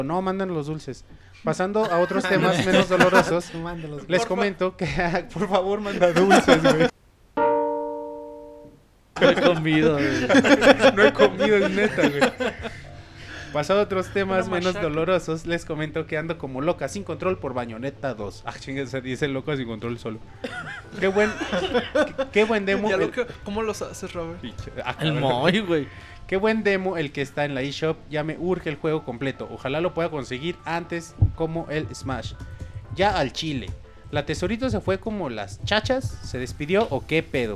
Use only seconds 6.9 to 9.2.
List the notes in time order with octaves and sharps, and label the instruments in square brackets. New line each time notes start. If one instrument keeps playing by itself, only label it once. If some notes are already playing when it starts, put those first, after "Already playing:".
[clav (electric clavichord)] D4 A#4